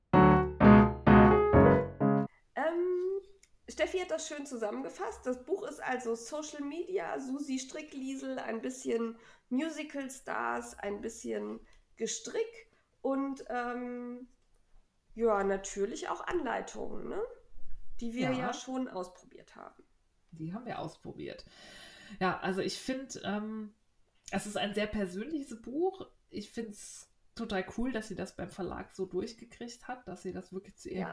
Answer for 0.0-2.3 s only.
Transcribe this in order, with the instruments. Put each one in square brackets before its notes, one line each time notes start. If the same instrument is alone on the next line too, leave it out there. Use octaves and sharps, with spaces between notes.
[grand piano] D2 D3 F#3 F#4
C#2 B2 G#3
C#2 B2 G#3 F#4
G#4
F#1 F#2 C#3 G#3 C#5
B4
C#3 G#3